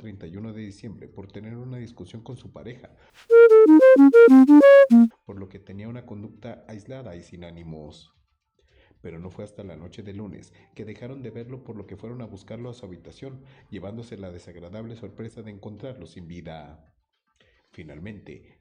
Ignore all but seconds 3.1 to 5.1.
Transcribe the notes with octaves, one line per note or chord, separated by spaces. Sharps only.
A#4
A4
D#4
C5
C#4
A#4
C4
D4
C#5
A#3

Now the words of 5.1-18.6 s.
por lo que tenía una conducta aislada y sin ánimos. Pero no fue hasta la noche de lunes que dejaron de verlo por lo que fueron a buscarlo a su habitación, llevándose la desagradable sorpresa de encontrarlo sin vida. Finalmente,